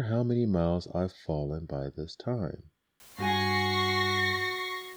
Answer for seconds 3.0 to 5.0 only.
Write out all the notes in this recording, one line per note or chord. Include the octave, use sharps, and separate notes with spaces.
G2 F#4 G4 G#5 C#6 A#6 C7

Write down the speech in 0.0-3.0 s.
how many miles I've fallen by this time,